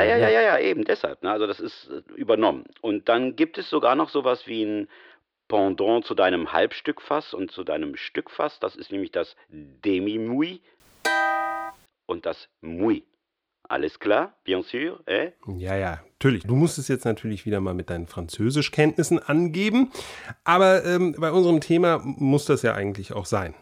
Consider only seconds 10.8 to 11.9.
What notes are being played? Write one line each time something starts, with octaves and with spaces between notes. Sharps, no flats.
E4 D#5 G5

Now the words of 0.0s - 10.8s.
ja, ja, ja, ja, ja, eben deshalb. Ne? Also das ist äh, übernommen. Und dann gibt es sogar noch sowas wie ein Pendant zu deinem Halbstückfass und zu deinem Stückfass. Das ist nämlich das Demi-Mouille